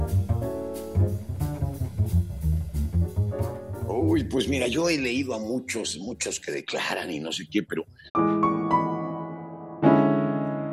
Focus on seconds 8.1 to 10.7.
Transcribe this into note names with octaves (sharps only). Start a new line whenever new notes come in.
A2 E3 G#3 D6
C#6
B5
D3 G#3 C#4 E4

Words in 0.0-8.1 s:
Pues mira, yo he leído a muchos, muchos que declaran y no sé qué, pero